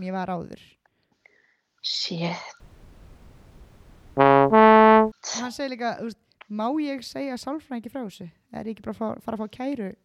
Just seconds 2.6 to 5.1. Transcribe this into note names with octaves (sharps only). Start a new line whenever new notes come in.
C#3
A3